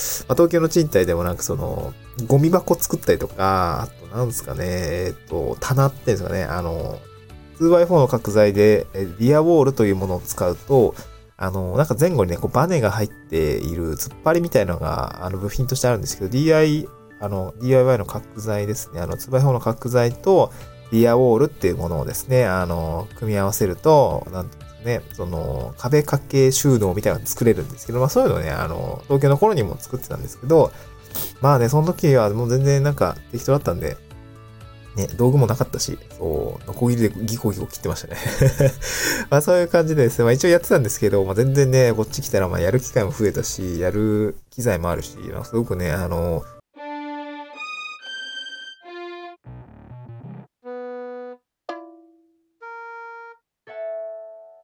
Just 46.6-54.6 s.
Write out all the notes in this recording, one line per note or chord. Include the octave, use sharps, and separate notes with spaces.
D4
D#6
G6
F4
B1 B2
D1
B2
A#2
C3 E3 G3 G#3
B3
E4 F4 D5
A#4
A4 C#5 E5 F#5 A5